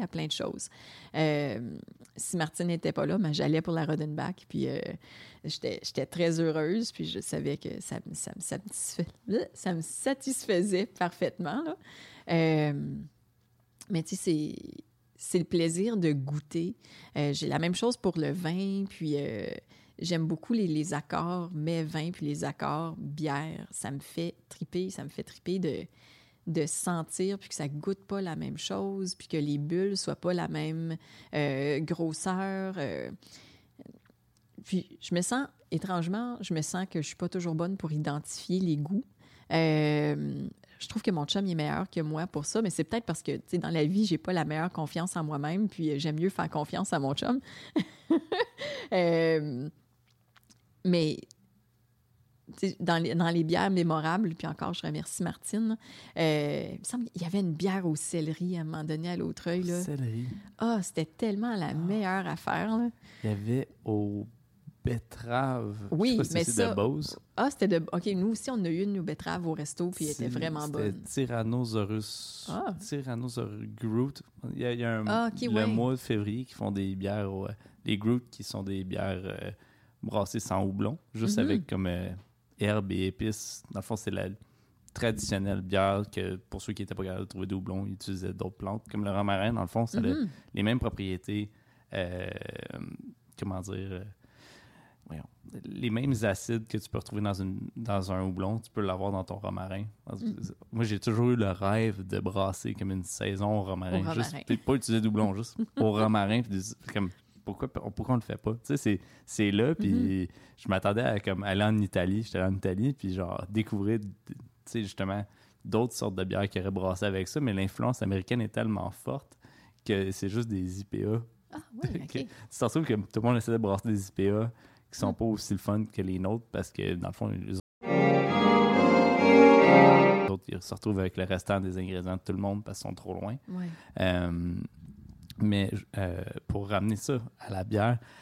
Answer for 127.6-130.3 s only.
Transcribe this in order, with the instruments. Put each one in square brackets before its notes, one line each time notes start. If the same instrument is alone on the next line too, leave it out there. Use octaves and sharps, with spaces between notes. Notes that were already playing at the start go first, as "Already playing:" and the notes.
[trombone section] C#3 F3 A#3 [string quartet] G3 G4
[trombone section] G2 D#3 A#3 [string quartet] G#3 G#4
[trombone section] G2 F3 A#3 C#4 [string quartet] C4 C5
[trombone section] G2 G3 C#4 [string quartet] A#3 A#4
[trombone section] C#3 F3 C4 D#4 [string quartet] G3 G4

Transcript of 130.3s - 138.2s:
autres ils se retrouvent avec le restant des ingrédients de tout le monde parce qu'ils sont trop loin. Ouais. Euh, mais euh, pour ramener ça à la bière,